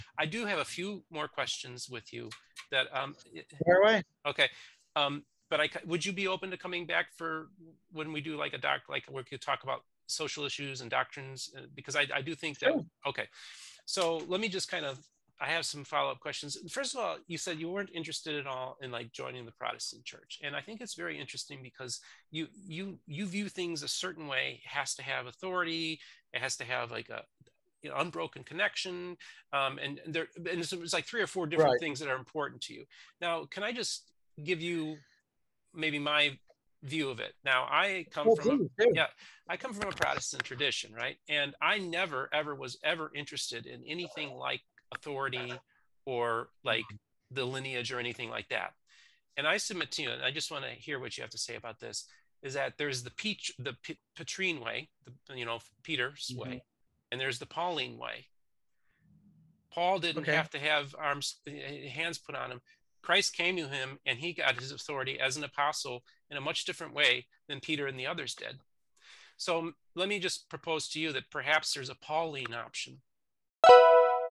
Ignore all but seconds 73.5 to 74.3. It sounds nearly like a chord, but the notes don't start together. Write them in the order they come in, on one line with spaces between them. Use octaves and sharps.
E5 F#5 B4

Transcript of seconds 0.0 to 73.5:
I do have a few more questions with you. That um, away. Okay, um, but I would you be open to coming back for when we do like a doc like we could talk about social issues and doctrines uh, because I, I do think that sure. okay. So let me just kind of I have some follow up questions. First of all, you said you weren't interested at all in like joining the Protestant church, and I think it's very interesting because you you you view things a certain way. It has to have authority. It has to have like a you know, unbroken connection, um, and, and there and it's like three or four different right. things that are important to you. Now, can I just give you maybe my view of it. Now, I come well, from a, yeah, I come from a Protestant tradition, right? And I never ever was ever interested in anything like authority or like the lineage or anything like that. And I submit to you, and I just want to hear what you have to say about this. Is that there's the peach, the P- Petrine way, the, you know, Peter's mm-hmm. way, and there's the Pauline way. Paul didn't okay. have to have arms, hands put on him. Christ came to him, and he got his authority as an apostle in a much different way than Peter and the others did. So let me just propose to you that perhaps there's a Pauline option